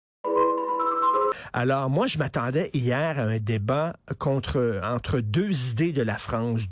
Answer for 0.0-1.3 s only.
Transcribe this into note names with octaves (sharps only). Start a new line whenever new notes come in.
E4 G#4 B4 D5 B5
C6
B5
B5
E6
D6
C6
G#4 C5 E6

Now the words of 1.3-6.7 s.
Alors moi, je m'attendais hier à un débat contre entre deux idées de la France,